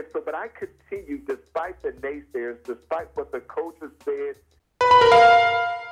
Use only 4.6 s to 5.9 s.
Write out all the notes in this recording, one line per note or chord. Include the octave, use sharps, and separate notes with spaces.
B4
B5
A#4
F5